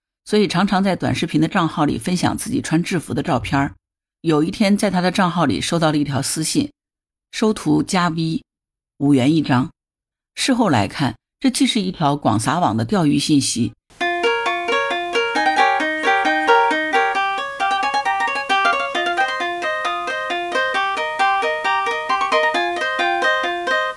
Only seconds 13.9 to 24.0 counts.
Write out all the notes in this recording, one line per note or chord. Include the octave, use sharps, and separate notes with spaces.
F4
A#4 C#5
F4 C#6
A#4 C#5
F4
A#4 C#5
D#4 G#5
G5
G4 A#4 C#5 G#5
D#4
G4 A#4 C#5
D#4 G5
G4 A#4 C#5
D#4
G4 A#4 C#5
G4
C#5
G4 F5
G5
C#5 G#5
G#5
G4 A#5
A#5
C#5
G#5
G4 G5
F5
C#5
F5
F4 D#5
F5
C5 D#5 G5
C6
F4
C5 D#5
F4 D#6
C5 D#5
F4
C5 D#5
G4 C#6
A#4 D#5
G4 C6
A#4 D#5
G4 A#5
A#4 D#5
G4 C6
C#6
A#4 D#5 C6
A#5
F4 G#5
C5 D#5
F4 G5
C5 D#5
F4
C5 D#5